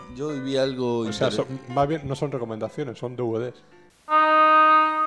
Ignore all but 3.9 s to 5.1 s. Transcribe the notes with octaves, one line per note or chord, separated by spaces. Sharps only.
D#4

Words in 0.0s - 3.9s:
yo hoy vi algo O sea, son- más bien no son recomendaciones, son DVDs.